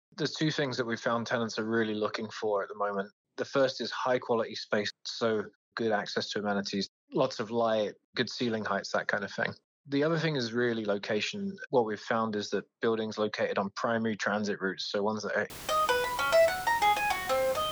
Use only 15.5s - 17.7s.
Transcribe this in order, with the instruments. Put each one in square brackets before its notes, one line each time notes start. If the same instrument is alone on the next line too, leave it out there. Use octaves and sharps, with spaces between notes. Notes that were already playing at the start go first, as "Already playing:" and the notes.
[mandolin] D#5
B4
B5
C#4
E5
F#5
A#5
G#4
G#5
F#4
C4
D#5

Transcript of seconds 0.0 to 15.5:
There's two things that we found tenants are really looking for at the moment. The first is high quality space, so good access to amenities, lots of light, good ceiling heights, that kind of thing. The other thing is really location. What we've found is that buildings located on primary transit routes, so ones that are